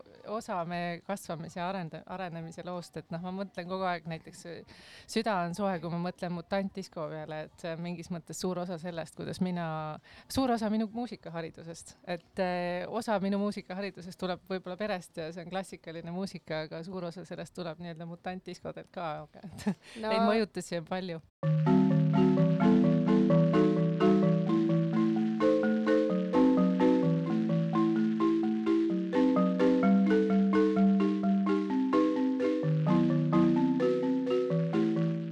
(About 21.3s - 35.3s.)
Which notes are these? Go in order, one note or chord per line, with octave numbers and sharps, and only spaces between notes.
D#3
G3 C4 F#4
D#3
G3 C4 F#4
E3
G3 B3 E4 A4
E3
G3 B3 E4 A4
E3
G3 D#4 F#4 A4
E3
G3 D#4 F#4 A4
E3
A3 E4
E3
A3 E4
A3
D#4 A4 C5
A3
D#4 A4 C5
F#3
C4 D#4 F#4 B4
F#3
C4 D#4 F#4 B4
E3
A3 E4
E3
A3 E4
A3
E4 G4
A3
E4 G4
F#3
C4 D#4 G4 B4
F#3
C4 D#4 G4 B4
G3
D#4 A4
G3
D#4 A4
G3
D#4 G4
G3
D#4 G4
C4
D#4 G4 B4
C4
D#4 G4 B4
D#3
F#3 B3 E4
D#3
F#3 B3 E4
C4
F#4 B4
C4
F#4 B4
E3
A3 E4 G4
E3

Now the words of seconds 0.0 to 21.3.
osa meie kasvamise ja arenda-, arenemise loost, et noh, ma mõtlen kogu aeg näiteks süda on soe, kui ma mõtlen Mutant Disco peale, et see on mingis mõttes suur osa sellest, kuidas mina, suur osa minu muusikaharidusest, et eh, osa minu muusikaharidusest tuleb võib-olla perest ja see on klassikaline muusika, aga suur osa sellest tuleb nii-öelda Mutant Discodelt ka, et no, neid mõjutusi on palju.